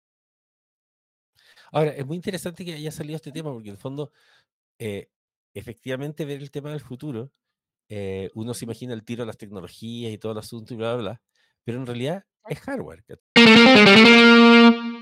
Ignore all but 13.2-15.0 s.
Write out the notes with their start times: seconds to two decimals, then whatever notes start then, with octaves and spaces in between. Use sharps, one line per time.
13.37 A#3
13.46 A3
13.56 A#3
13.66 C4
13.75 G#3
13.86 G3
13.96 A3
14.05 A#3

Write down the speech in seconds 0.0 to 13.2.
Ahora, es muy interesante que haya salido este tema, porque en el fondo, eh, efectivamente, ver el tema del futuro, eh, uno se imagina el tiro a las tecnologías y todo el asunto y bla, bla, bla, pero en realidad es hardware.